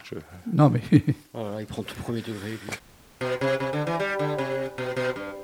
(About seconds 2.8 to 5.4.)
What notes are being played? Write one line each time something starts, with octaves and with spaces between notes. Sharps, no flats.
B2
C3
C3
D3
E3
G3
D3
C3
B2
B2
G2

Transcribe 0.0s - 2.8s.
je- Non mais, Oh là il prend tout premier degré.